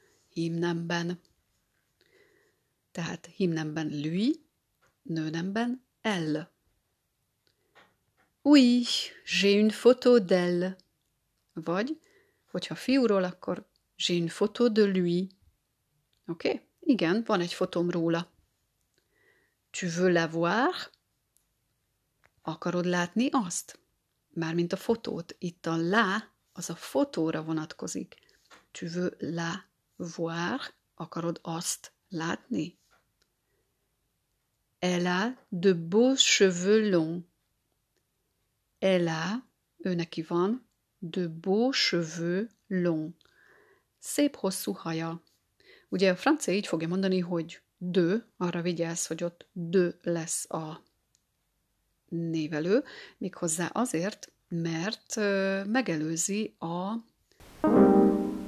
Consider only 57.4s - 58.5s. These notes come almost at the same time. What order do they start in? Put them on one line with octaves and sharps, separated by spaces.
D#4 G#3 A#3 C4 G3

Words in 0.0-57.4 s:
hímnemben. Tehát hímnemben lui, nőnemben elle. Oui, j'ai une photo d'elle. Vagy, hogyha fiúról, akkor j'ai une photo de lui. Oké? Okay? Igen, van egy fotóm róla. Tu veux la voir? Akarod látni azt? Mármint a fotót. Itt a la, az a fotóra vonatkozik. Tu veux la voir? Akarod azt látni? Elle a de beaux cheveux longs. Elle a, ő neki van, de beaux cheveux longs. Szép hosszú haja. Ugye a francia így fogja mondani, hogy de, arra vigyázz, hogy ott de lesz a névelő, méghozzá azért, mert megelőzi a